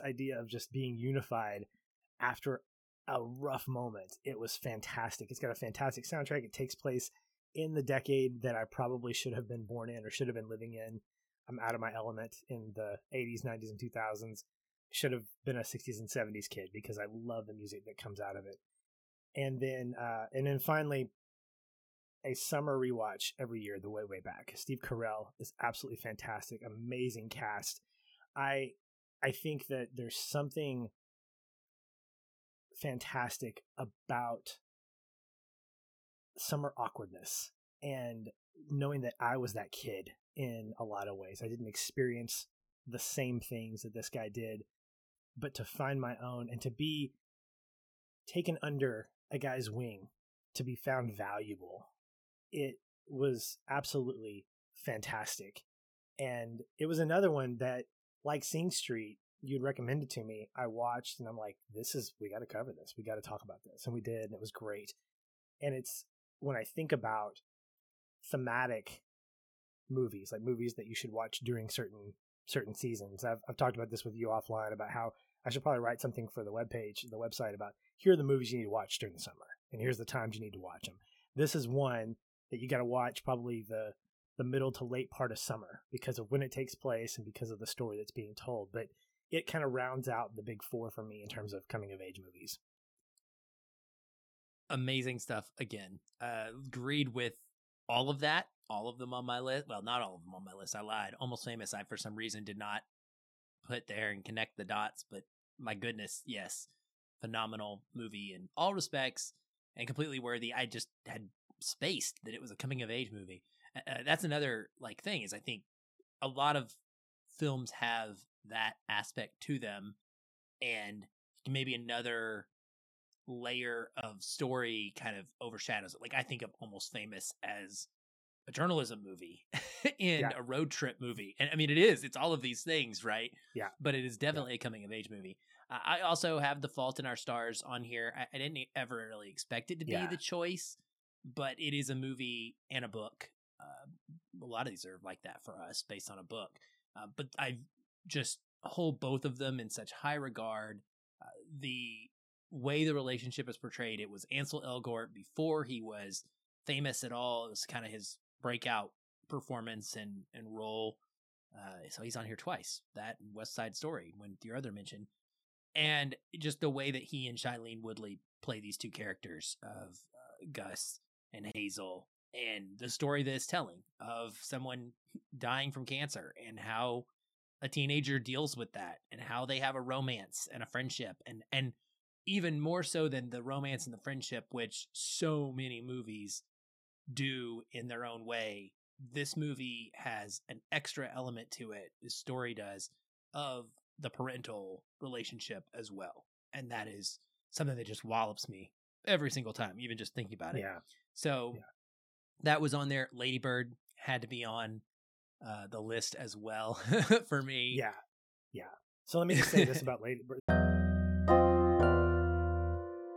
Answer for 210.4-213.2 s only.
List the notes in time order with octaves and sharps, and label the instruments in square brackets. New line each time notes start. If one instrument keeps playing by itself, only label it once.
[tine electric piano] E2 F#3 G6 [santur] D#5
[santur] C4 F4 D#5
[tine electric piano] E2 F6 [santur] B4 D5